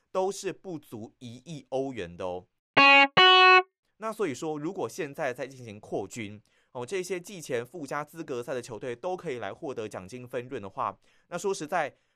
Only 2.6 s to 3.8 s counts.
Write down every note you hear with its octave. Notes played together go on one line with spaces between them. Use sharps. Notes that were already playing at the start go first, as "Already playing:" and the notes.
C#4
F#4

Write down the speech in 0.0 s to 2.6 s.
都是不足一亿欧元的哦。